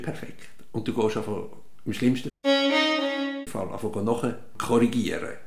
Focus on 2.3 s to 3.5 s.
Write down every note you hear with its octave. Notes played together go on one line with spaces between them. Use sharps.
C#4
D#4
C#4